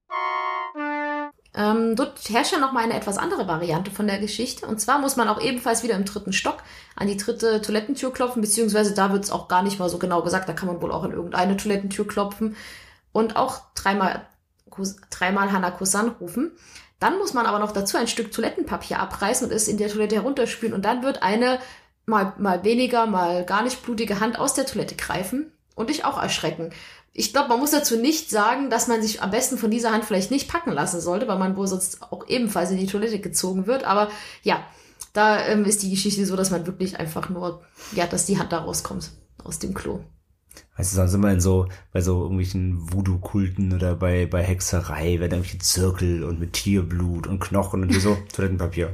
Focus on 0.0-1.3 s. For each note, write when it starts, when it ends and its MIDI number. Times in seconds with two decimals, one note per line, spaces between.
0.11 0.67 65
0.11 0.67 66
0.11 0.67 75
0.11 0.67 82
0.11 0.67 84
0.11 0.67 85
0.76 1.22 62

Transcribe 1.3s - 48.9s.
Ähm, dort herrscht ja noch mal eine etwas andere Variante von der Geschichte. Und zwar muss man auch ebenfalls wieder im dritten Stock an die dritte Toilettentür klopfen, beziehungsweise da wird es auch gar nicht mal so genau gesagt. Da kann man wohl auch an irgendeine Toilettentür klopfen und auch dreimal, dreimal Hanako-san rufen. Dann muss man aber noch dazu ein Stück Toilettenpapier abreißen und es in der Toilette herunterspülen. Und dann wird eine mal, mal weniger, mal gar nicht blutige Hand aus der Toilette greifen und dich auch erschrecken. Ich glaube, man muss dazu nicht sagen, dass man sich am besten von dieser Hand vielleicht nicht packen lassen sollte, weil man wohl sonst auch ebenfalls in die Toilette gezogen wird. Aber ja, da ähm, ist die Geschichte so, dass man wirklich einfach nur, ja, dass die Hand da rauskommt aus dem Klo. Weißt du, sonst immer in so, bei so irgendwelchen Voodoo-Kulten oder bei, bei Hexerei werden irgendwelche Zirkel und mit Tierblut und Knochen und so Toilettenpapier.